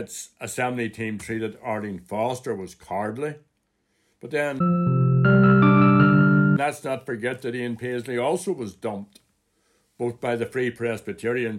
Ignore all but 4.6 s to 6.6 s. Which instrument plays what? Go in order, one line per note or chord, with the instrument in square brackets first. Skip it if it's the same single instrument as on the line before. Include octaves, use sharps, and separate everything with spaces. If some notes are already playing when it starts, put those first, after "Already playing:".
Already playing: [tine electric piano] F3 E6
C3
G3 F6
E6
D4 D6
E6
D3 F6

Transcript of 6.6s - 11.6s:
let's not forget that Ian Paisley also was dumped, both by the Free Presbyterian